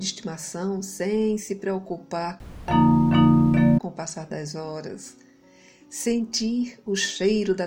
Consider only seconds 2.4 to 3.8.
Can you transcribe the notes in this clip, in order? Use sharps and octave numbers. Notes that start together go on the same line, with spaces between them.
F2 D3 F3 A#3 D#4 F5
F2 D3 F3 A#3 D#4
D3 F3 A#3 D5